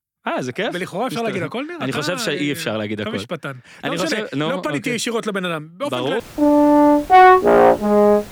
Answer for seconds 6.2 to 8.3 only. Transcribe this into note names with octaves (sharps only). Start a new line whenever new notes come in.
D4
F#4
A#1
G#3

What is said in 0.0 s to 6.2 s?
אה, זה כיף. ולכאורה אפשר להגיד הכל נראה? אני אתה- חושב שאי אפשר להגיד אתה הכל. משפטן. אני לא חושב- נו, לא פניתי אוקיי. ישירות לבן אדם, באופן כללי.